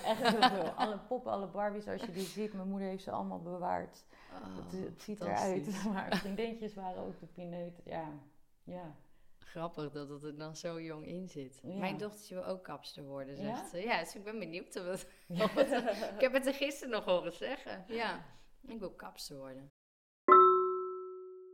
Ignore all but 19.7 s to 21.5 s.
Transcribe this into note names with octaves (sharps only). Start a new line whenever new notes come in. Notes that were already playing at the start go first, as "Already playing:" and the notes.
F#4 E6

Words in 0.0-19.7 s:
Echt heel veel. Alle poppen, alle Barbies, als je die ziet. Mijn moeder heeft ze allemaal bewaard. het, het ziet Oh, eruit. Maar vriendinnetjes waren ook de pineut. Ja. Ja. Grappig dat het er dan zo jong in zit. Ja. Mijn dochtertje wil ook kapster worden, zegt Ja? ze. Ja, dus ik ben benieuwd. Wat, ik heb het er gisteren nog horen zeggen. Ja, ik wil kapster worden.